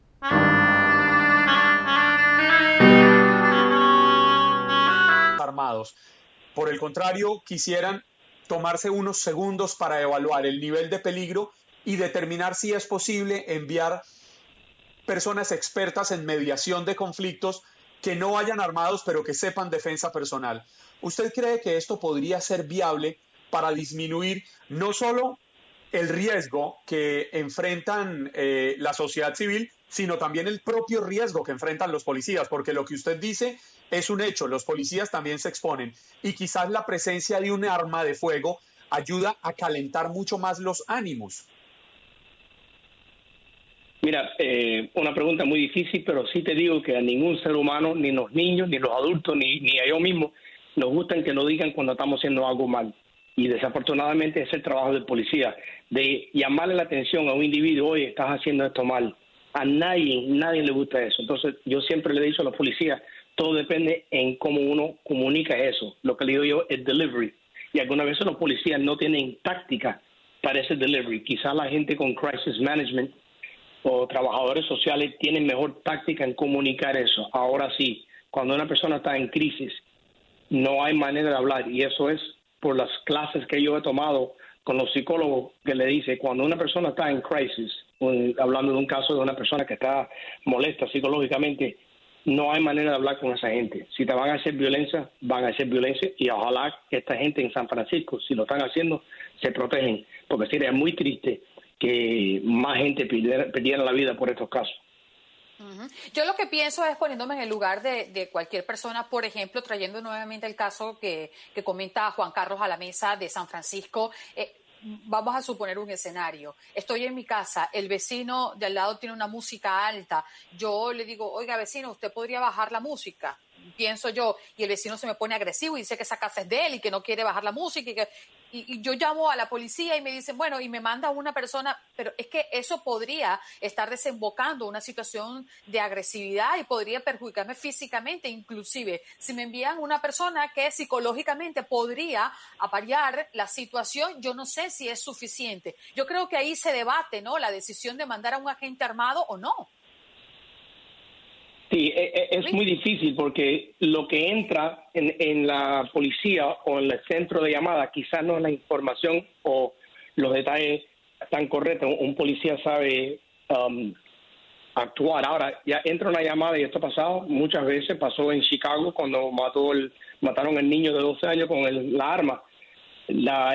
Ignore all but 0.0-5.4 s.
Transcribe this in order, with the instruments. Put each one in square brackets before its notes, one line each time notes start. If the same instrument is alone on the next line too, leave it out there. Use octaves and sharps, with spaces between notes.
[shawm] C#4
[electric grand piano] G#1 G2 D#3 [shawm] D4
[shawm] C#4
D4
C#4
D4
D4
D#4
E4
D#4
[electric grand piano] B2 G3 B3 [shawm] D#4
[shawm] D4
D4
D4
C#4
C#4
C#4
F#4
E4